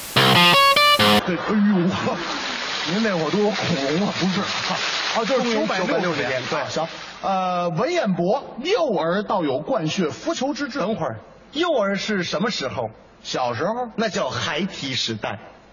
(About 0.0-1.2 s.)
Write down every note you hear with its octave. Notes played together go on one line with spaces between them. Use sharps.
C2
F3
C#5
D5
G#2